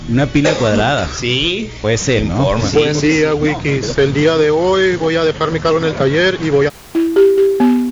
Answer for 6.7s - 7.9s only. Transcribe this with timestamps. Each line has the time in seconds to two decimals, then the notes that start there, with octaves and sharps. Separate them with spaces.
6.95 E4
7.16 G4
7.38 G4
7.60 B3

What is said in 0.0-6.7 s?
Una pila cuadrada. Sí. Puede ser, ¿no? Buen día, Wikis. El día de hoy voy a dejar mi carro en el taller y voy a